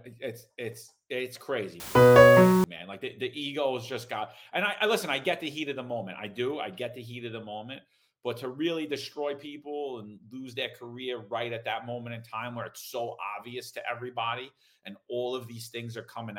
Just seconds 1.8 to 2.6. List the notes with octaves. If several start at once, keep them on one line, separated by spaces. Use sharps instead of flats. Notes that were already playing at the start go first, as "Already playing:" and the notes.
B2 B4
C#5
F#3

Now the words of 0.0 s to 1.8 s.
it's it's it's crazy,